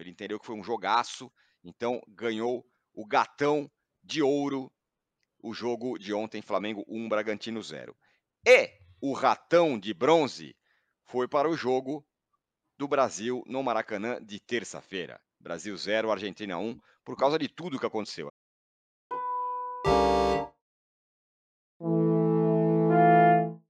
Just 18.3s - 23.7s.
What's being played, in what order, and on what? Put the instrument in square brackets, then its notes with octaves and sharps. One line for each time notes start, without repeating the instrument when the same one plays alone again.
[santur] B4
[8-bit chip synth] C2 D3 G4 [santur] A#3 C#4 D4
[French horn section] E3 A3
[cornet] F4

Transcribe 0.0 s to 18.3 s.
Ele entendeu que foi um jogaço, então ganhou o gatão de ouro o jogo de ontem, Flamengo 1, Bragantino 0. E o ratão de bronze foi para o jogo do Brasil no Maracanã de terça-feira. Brasil 0, Argentina 1, por causa de tudo que aconteceu.